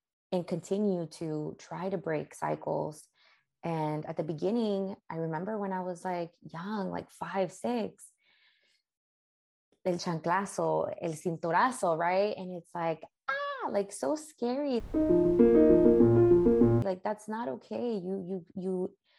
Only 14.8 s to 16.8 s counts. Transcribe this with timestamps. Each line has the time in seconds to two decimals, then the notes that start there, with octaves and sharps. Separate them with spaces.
14.94 D#4
15.09 F3
15.24 F3
15.39 A#3
15.55 D#4
15.69 F3
15.85 A#3
16.00 A#2
16.16 F4
16.31 F3
16.45 A#3
16.61 A#2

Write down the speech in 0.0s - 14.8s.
and continue to try to break cycles. And at the beginning, I remember when I was like young, like five, six, el chanclazo, el cintorazo, right? And it's like, ah, like so scary.